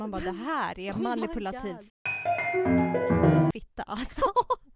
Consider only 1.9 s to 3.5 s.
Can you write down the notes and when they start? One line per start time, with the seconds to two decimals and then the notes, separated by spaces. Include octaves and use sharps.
2.06 D#7
2.25 F5
2.38 C7
2.53 F#4
2.65 F2
2.78 G#5
2.94 B4
3.10 E2
3.23 D#3
3.35 E4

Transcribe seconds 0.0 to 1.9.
Man bara det här är Oh manipulativ God.